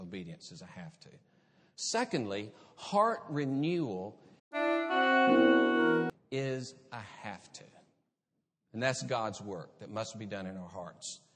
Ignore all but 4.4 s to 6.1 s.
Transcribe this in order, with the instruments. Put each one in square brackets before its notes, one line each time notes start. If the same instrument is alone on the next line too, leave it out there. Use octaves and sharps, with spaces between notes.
[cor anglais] D4 [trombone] E4 [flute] E5
[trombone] C4 [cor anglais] F#4
[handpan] B3 D4 E4 [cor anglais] F#4 [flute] A#4
[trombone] E3 [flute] A#4